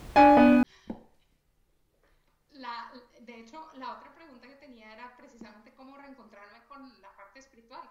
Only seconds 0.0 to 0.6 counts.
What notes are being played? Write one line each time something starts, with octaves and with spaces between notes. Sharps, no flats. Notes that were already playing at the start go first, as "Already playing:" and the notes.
D4 G#5
B3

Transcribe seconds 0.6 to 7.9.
de hecho, la otra pregunta que tenía era precisamente cómo reencontrarme con la parte espiritual,